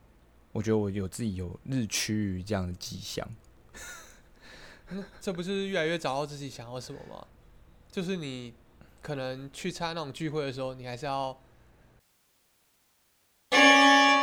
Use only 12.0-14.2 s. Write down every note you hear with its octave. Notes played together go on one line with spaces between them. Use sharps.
C#4 D5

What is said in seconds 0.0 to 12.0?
我觉得我有自己有日趋于这样的迹象。这不是越来越找到自己想要什么吗？就是你可能去参加那种聚会的时候，你还是要